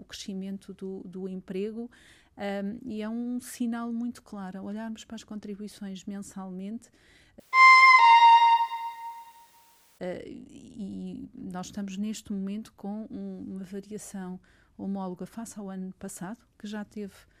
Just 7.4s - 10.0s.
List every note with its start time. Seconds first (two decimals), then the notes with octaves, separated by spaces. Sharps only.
7.55 C6
8.01 A#5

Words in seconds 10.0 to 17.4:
e nós estamos neste momento com um, uma variação homóloga face ao ano passado, que já teve